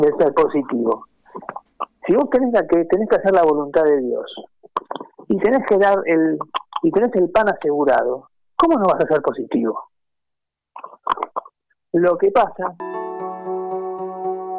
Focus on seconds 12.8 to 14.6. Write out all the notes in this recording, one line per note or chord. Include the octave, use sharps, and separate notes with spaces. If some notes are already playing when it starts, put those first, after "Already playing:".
Already playing: F#3 E4 A5
A3
F#3
F#3
F#3
F#3
F#3